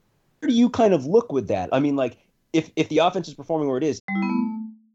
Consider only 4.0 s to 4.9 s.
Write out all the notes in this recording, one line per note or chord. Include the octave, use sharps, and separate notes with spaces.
G3
E4
B3
A3